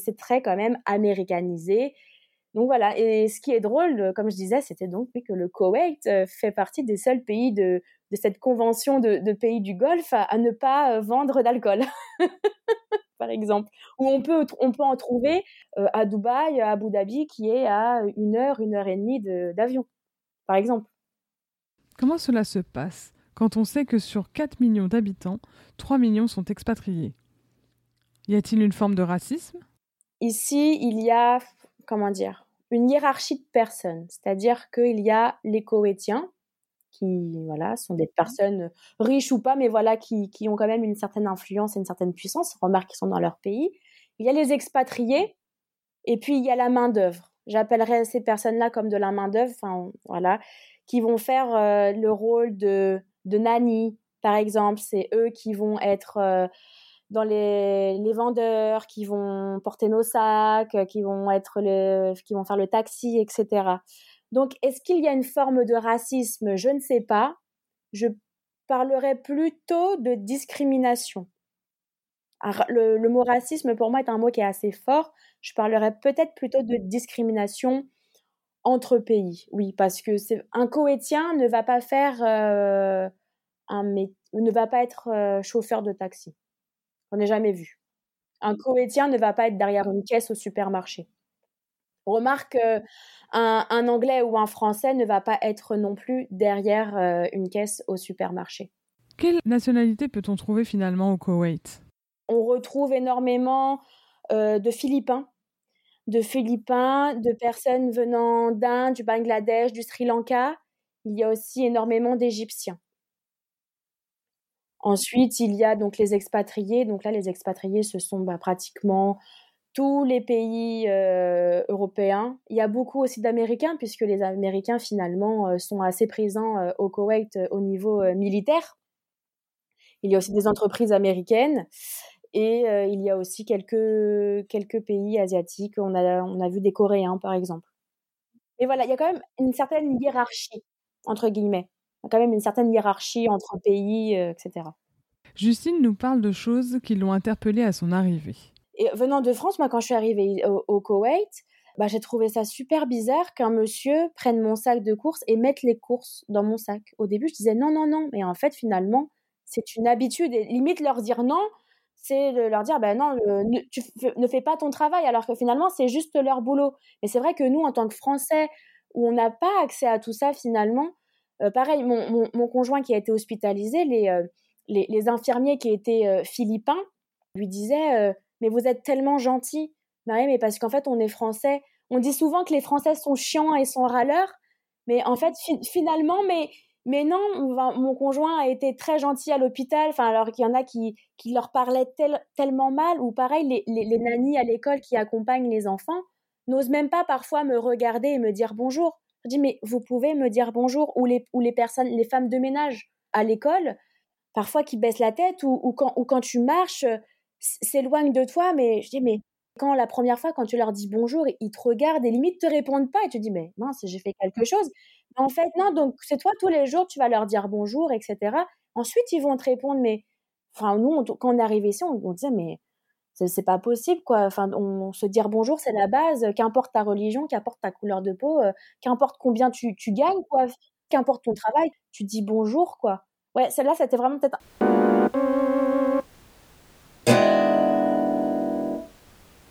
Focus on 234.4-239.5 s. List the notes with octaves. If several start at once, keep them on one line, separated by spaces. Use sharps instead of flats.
G#3 A#3 B3 D4 F4 F#4
C4 C#4
D#3 G#3 B3 D4 E4 F#4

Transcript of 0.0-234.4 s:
c'est très quand même américanisé. Donc voilà. Et ce qui est drôle, comme je disais, c'était donc que le Koweït euh, fait partie des seuls pays de, cette convention de, pays du Golfe à, ne pas euh, vendre d'alcool. par exemple, ou on peut on peut en trouver euh, à Dubaï, à Abu Dhabi, qui est à une heure, une heure et demie d'avion, par exemple. Comment cela se passe? Quand on sait que sur 4 millions d'habitants, 3 millions sont expatriés Y a-t-il une forme de racisme? Ici, il y a, comment dire, une hiérarchie de personnes. C'est-à-dire qu'il y a les Koweïtiens, qui voilà sont des personnes riches ou pas, mais voilà qui, qui ont quand même une certaine influence et une certaine puissance. Remarque qu'ils sont dans leur pays. Il y a les expatriés et puis il y a la main d'œuvre. J'appellerais ces personnes-là comme de la main d'œuvre. Voilà, qui vont faire euh, le rôle de, de nanny, par exemple. C'est eux qui vont être euh, dans les, les vendeurs, qui vont porter nos sacs, qui vont être le, qui vont faire le taxi, etc. Donc, est-ce qu'il y a une forme de racisme? Je ne sais pas. Je parlerais plutôt de discrimination. Le, le, mot racisme, pour moi, est un mot qui est assez fort. Je parlerais peut-être plutôt de discrimination entre pays, oui, parce que c'est un Koweïtien ne va pas faire euh, un ne va pas être euh, chauffeur de taxi. On n'est jamais vu. Un Koweïtien ne va pas être derrière une caisse au supermarché. Remarque euh, un, un, Anglais ou un Français ne va pas être non plus derrière une caisse au supermarché. Quelle nationalité peut-on trouver finalement au Koweït? On retrouve énormément de Philippins de Philippins, de personnes venant d'Inde, du Bangladesh, du Sri Lanka. Il y a aussi énormément d'Égyptiens. Ensuite, il y a donc les expatriés. Donc là, les expatriés, ce sont bah, pratiquement tous les pays euh, européens. Il y a beaucoup aussi d'Américains, puisque les Américains, finalement, euh, sont assez présents euh, au Koweït au niveau militaire. Il y a aussi des entreprises américaines. Et euh, il y a aussi quelques, quelques pays asiatiques. On a, on a vu des Coréens, par exemple. Et voilà, il y a quand même une certaine hiérarchie, entre guillemets. Il y a quand même une certaine hiérarchie entre pays, euh, etc. Justine nous parle de choses qui l'ont interpellée à son arrivée. Et venant de France, moi, quand je suis arrivée au, Koweït, bah, j'ai trouvé ça super bizarre qu'un monsieur prenne mon sac de courses et mette les courses dans mon sac. Au début, je disais non, non, non. Mais en fait, finalement, c'est une habitude. Et limite, leur dire non, c'est de leur dire, ben non, tu ne fais pas ton travail, alors que finalement, c'est juste leur boulot. Mais c'est vrai que nous, en tant que Français, où on n'a pas accès à tout ça, finalement, euh, pareil, mon, mon, conjoint qui a été hospitalisé, les, euh, les, infirmiers qui étaient euh, philippins, lui disaient, mais vous êtes tellement gentil. Mais, mais parce qu'en fait, on est français. On dit souvent que les Français sont chiants et sont râleurs, mais en fait, finalement, mais mais non, mon conjoint a été très gentil à l'hôpital. Enfin, alors qu'il y en a qui, qui leur parlaient tellement mal, ou pareil, les, les, les nannies à l'école qui accompagnent les enfants n'osent même pas parfois me regarder et me dire bonjour. Je dis, mais vous pouvez me dire bonjour, ou les, ou les personnes, les femmes de ménage à l'école, parfois qui baissent la tête, ou, ou, quand, ou quand tu marches, s'éloignent de toi, mais je dis, mais quand la première fois, quand tu leur dis bonjour, ils te regardent et limite te répondent pas et tu dis mais mince, j'ai fait quelque chose. En fait, non, donc c'est toi tous les jours, tu vas leur dire bonjour, etc. Ensuite, ils vont te répondre, mais enfin, nous, quand on est arrivé ici, on, disait mais c'est pas possible quoi. Enfin, on, se dire bonjour, c'est la base. Qu'importe ta religion, qu'importe ta couleur de peau, euh, qu'importe combien tu, tu gagnes, quoi, qu'importe ton travail, tu dis bonjour quoi. Ouais, celle-là, c'était vraiment peut-être